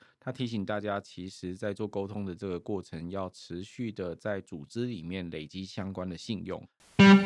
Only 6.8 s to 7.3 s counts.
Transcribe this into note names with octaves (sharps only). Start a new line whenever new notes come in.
G3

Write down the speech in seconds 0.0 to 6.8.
他提醒大家，其实，在做沟通的这个过程，要持续的在组织里面累积相关的信用。